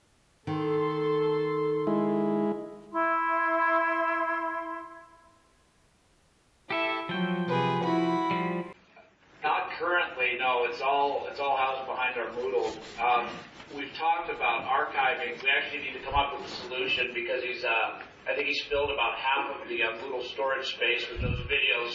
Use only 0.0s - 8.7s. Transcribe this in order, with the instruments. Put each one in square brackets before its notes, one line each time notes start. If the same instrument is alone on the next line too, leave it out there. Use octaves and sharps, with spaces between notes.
[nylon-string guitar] D#3 [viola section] A4 C6
[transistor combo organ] G#3 E4
[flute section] E4 C6
[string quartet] E4 [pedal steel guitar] G4 A4 E5
[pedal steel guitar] F3 G5 [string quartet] F#3
[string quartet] C3 G#4 B4
E4 F#4 B5
[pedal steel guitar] F3 G3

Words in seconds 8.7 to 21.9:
Not currently, no. It's all it's all housed behind our Moodle. Um, we've talked about archiving. We actually need to come up with a solution because he's uh, I think he's filled about half of the uh, Moodle storage space with those videos.